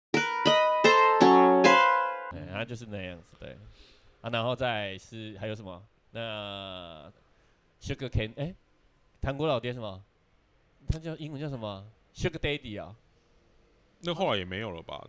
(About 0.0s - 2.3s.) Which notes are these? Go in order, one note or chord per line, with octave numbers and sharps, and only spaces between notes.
A#4 B4
D#5 B5
A4 C5 A#5
F#3 C#4 C#6
B4 C5 F5 G#5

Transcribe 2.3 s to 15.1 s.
他就是那样子，对。啊，然后再是还有什么？那 Sugar Cane，哎，糖果老爹什么？他叫英文叫什么？Sugar Daddy 啊？那后来也没有了吧？